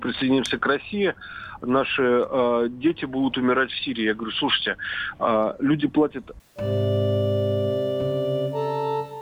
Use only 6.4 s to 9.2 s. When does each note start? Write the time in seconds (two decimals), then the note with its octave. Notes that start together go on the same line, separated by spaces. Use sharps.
6.58 G#2 C3 D5
8.00 C#3
8.54 A4 A5 A#5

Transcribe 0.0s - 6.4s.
присоединимся к России, наши э, дети будут умирать в Сирии. Я говорю, слушайте, э, люди платят